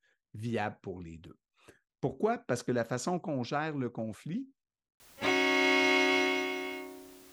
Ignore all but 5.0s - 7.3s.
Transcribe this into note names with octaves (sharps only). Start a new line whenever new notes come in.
C#4 D#4 F#4